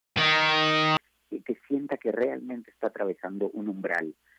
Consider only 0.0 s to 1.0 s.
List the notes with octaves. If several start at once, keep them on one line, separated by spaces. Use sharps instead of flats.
D#3